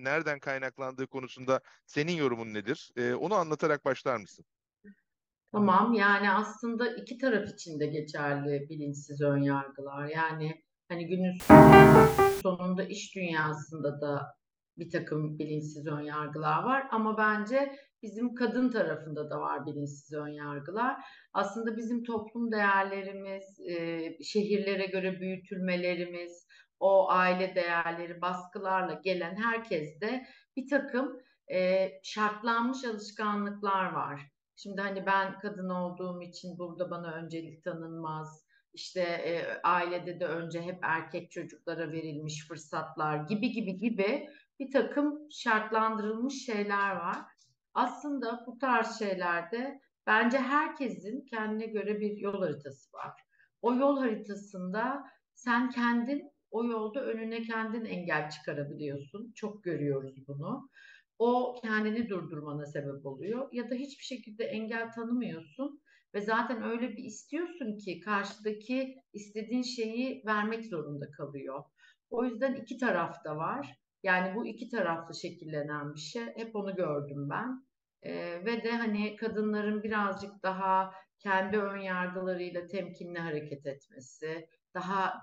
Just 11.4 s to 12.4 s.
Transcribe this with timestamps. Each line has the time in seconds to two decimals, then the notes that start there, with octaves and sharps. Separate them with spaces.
11.50 D2 C3 D#3 D#4
11.72 G4
11.95 A4
12.18 G4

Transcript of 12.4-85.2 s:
sonunda iş dünyasında da bir takım bilinçsiz önyargılar var ama bence bizim kadın tarafında da var bilinçsiz önyargılar. Aslında bizim toplum değerlerimiz, e, şehirlere göre büyütülmelerimiz, o aile değerleri baskılarla gelen herkeste bir takım e, şartlanmış alışkanlıklar var. Şimdi hani ben kadın olduğum için burada bana öncelik tanınmaz. İşte e, ailede de önce hep erkek çocuklara verilmiş fırsatlar gibi gibi gibi bir takım şartlandırılmış şeyler var. Aslında bu tarz şeylerde bence herkesin kendine göre bir yol haritası var. O yol haritasında sen kendin o yolda önüne kendin engel çıkarabiliyorsun. Çok görüyoruz bunu. O kendini durdurmana sebep oluyor. Ya da hiçbir şekilde engel tanımıyorsun ve zaten öyle bir istiyorsun ki karşıdaki istediğin şeyi vermek zorunda kalıyor. O yüzden iki tarafta var. Yani bu iki taraflı şekillenen bir şey. Hep onu gördüm ben. Ee, ve de hani kadınların birazcık daha kendi ön yargılarıyla temkinli hareket etmesi, daha